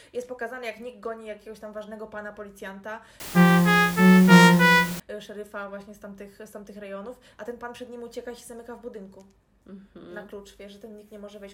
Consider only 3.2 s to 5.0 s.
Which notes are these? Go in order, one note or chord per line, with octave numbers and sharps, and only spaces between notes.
F3 G4
G#4
F#3 A4
F3 A#4
B4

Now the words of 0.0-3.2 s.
Jest pokazany, jak nikt goni jakiegoś tam ważnego pana policjanta,